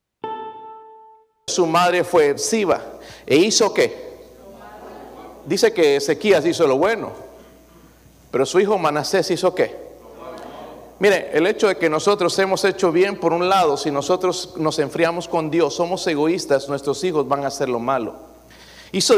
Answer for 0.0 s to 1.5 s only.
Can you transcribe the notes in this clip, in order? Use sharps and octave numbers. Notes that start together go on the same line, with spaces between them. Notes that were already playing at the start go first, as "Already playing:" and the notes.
A4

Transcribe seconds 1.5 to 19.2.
su madre fue Siba. ¿E hizo qué? Dice que Ezequías hizo lo bueno, pero su hijo Manasés hizo qué? Mire, el hecho de que nosotros hemos hecho bien, por un lado, si nosotros nos enfriamos con Dios, somos egoístas, nuestros hijos van a hacer lo malo. Hizo,